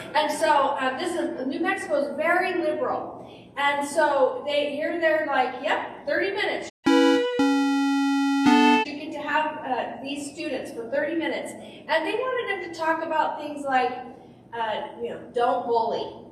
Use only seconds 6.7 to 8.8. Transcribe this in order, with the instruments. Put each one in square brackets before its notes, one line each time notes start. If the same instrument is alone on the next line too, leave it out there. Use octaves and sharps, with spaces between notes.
[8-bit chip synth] C#4 E4 [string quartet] B4
[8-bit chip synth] C#4
[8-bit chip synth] B3 D4 [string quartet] A4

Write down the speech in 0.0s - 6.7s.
And so uh, this is New Mexico is very liberal. And so they here they're like, yep, 30 minutes.